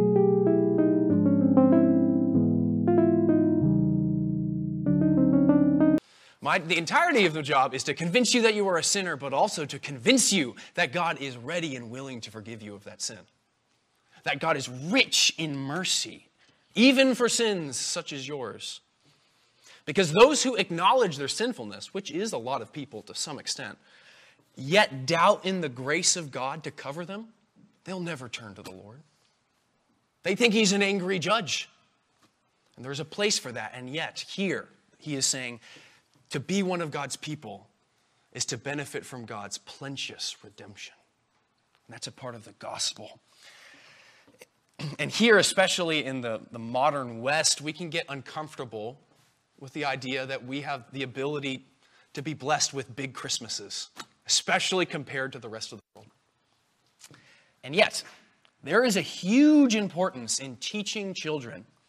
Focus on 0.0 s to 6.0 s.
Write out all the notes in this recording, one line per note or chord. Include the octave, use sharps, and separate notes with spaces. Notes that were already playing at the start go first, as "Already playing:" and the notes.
Already playing: B2 F#3 A3 G#4
G4
E4
D#4
G#2 F3 G#3 D4
C#4
C4
C4
E4
G#2 E3 G#3 B3
F4
E4
D#4
E2 C#3 E3 G3
D2 D3 F#3 D4
D#4
C4
C#4
D4
D#4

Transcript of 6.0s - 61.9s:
My, the entirety of the job is to convince you that you are a sinner, but also to convince you that God is ready and willing to forgive you of that sin. That God is rich in mercy even for sins such as yours. Because those who acknowledge their sinfulness, which is a lot of people to some extent, yet doubt in the grace of God to cover them, they'll never turn to the Lord. They think He's an angry judge. And there's a place for that. And yet, here, He is saying to be one of God's people is to benefit from God's plenteous redemption. And that's a part of the gospel. And here, especially in the, the modern West, we can get uncomfortable with the idea that we have the ability to be blessed with big Christmases, especially compared to the rest of the world. And yet, there is a huge importance in teaching children